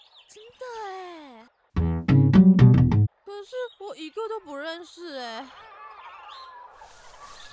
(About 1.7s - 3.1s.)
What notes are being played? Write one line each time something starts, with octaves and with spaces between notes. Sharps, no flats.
E2
G#1 C#3
F#3 G3
B2 G3
E1 B2
G#2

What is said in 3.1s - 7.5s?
可是我一个都不认识哎！